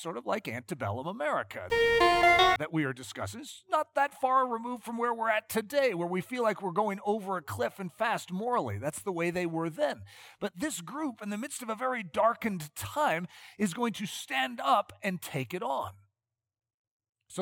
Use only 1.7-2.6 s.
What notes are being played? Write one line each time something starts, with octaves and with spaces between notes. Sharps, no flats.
A#4
F4
F5
F#4